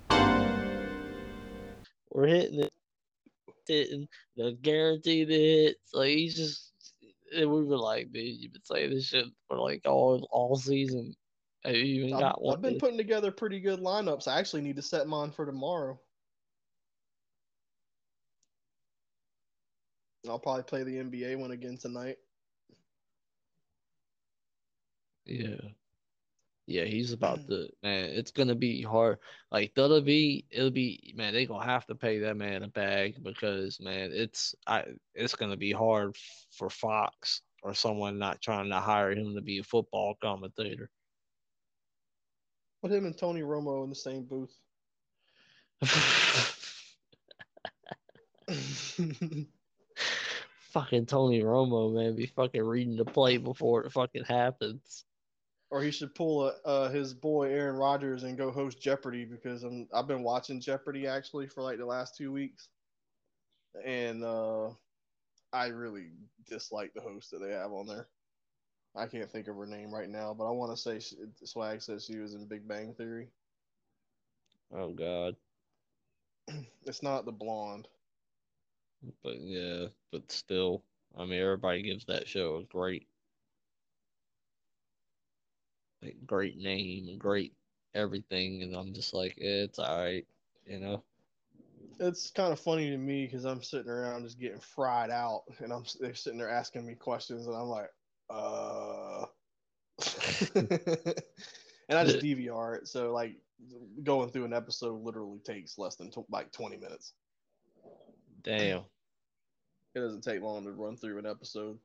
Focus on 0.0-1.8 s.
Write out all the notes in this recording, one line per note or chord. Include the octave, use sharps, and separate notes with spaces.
G#1 G2 A#3 C5 F#5 A6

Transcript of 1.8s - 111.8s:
We're hitting it. Hitting the guaranteed hits. Like he's just, and we were like, dude, you've been saying this shit for like all all season. Have you even I've, got one? I've been putting together pretty good lineups I actually need to set mine for tomorrow I'll probably play the NBA one again tonight Yeah. Yeah, he's about mm. to man, it's gonna be hard. Like that'll be it'll be man, they gonna have to pay that man a bag because man, it's I it's gonna be hard for Fox or someone not trying to hire him to be a football commentator. Put him and Tony Romo in the same booth. fucking Tony Romo, man, be fucking reading the play before it fucking happens. or he should pull a, uh, his boy Aaron Rodgers and go host Jeopardy because I'm, I've been watching Jeopardy actually for like the last two weeks, and uh, I really dislike the host that they have on there. I can't think of her name right now, but I want to say she, Swag says she was in Big Bang Theory. Oh god. It's not the blonde. But yeah, but still, I mean everybody gives that show a great like great name great everything and I'm just like it's alright, you know. It's kind of funny to me because I'm sitting around just getting fried out, and I'm they're sitting there asking me questions, and I'm like, uh, and I just DVR it. So like going through an episode literally takes less than tw- like 20 minutes. Damn. It doesn't take long to run through an episode.